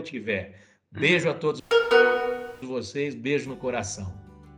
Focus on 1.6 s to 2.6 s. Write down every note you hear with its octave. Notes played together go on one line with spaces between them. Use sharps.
A#4
B3 F#4 A#4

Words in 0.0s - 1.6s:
eu tiver. Beijo a todos